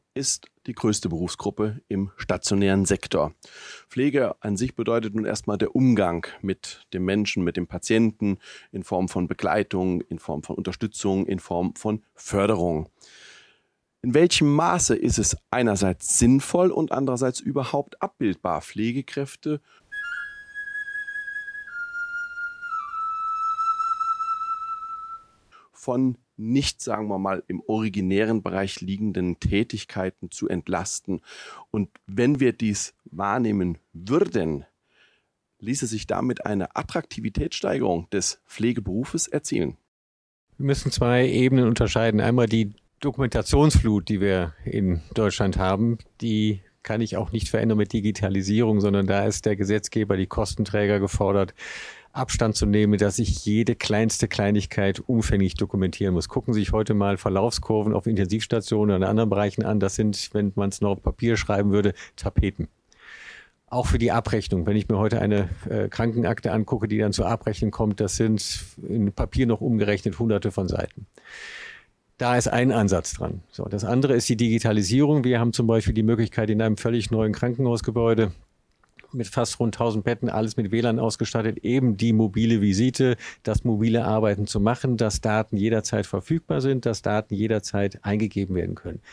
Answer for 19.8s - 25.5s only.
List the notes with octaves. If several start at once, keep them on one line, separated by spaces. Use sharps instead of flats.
G#6
F6
G#6
F6
F6
E6
D6
F6
E6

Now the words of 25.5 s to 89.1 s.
von nicht, sagen wir mal, im originären Bereich liegenden Tätigkeiten zu entlasten? Und wenn wir dies wahrnehmen würden, ließe sich damit eine Attraktivitätssteigerung des Pflegeberufes erzielen? Wir müssen zwei Ebenen unterscheiden. Einmal die Dokumentationsflut, die wir in Deutschland haben, die kann ich auch nicht verändern mit Digitalisierung, sondern da ist der Gesetzgeber, die Kostenträger gefordert, Abstand zu nehmen, dass ich jede kleinste Kleinigkeit umfänglich dokumentieren muss. Gucken Sie sich heute mal Verlaufskurven auf Intensivstationen oder in anderen Bereichen an. Das sind, wenn man es noch auf Papier schreiben würde, Tapeten auch für die Abrechnung. Wenn ich mir heute eine äh, Krankenakte angucke, die dann zur Abrechnung kommt, das sind in Papier noch umgerechnet hunderte von Seiten. Da ist ein Ansatz dran. So, das andere ist die Digitalisierung. Wir haben zum Beispiel die Möglichkeit, in einem völlig neuen Krankenhausgebäude mit fast rund 1000 Betten, alles mit WLAN ausgestattet, eben die mobile Visite, das mobile Arbeiten zu machen, dass Daten jederzeit verfügbar sind, dass Daten jederzeit eingegeben werden können.